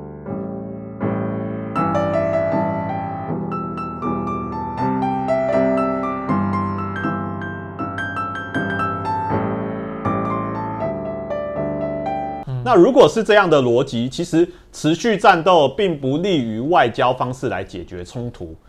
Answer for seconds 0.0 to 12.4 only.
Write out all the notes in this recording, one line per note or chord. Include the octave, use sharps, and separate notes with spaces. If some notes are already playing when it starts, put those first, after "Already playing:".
Already playing: D2 D3 G3
A1 A2 G3
A1 A2 G3
A1 G2 E3 E6
D5
E5
E5
A1 G2 E3 A5
G5
E1 E2 E3 G3
E6
E6
E1 E2 E3 G3 D6
D6
A5
C2 C3 G3 A5
G5
E5
D5
C2 C3 G3 E5
E6
D6
G1 G2 E3 G3 C6
C6
E6
G6
G1 G2 E3 G3 E6
G6
A1 G2 G3 E6
G6
E6
G6
A1 G2 G3 G6
G6
E6
A5
A1 A2 G3
A1 A2 G3 D6
D6
C6
A5
D2 D3 G3 E5
E5
D5
D2 D3 G3 E5
E5
G5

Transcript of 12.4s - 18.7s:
那如果是这样的逻辑，其实持续战斗并不利于外交方式来解决冲突，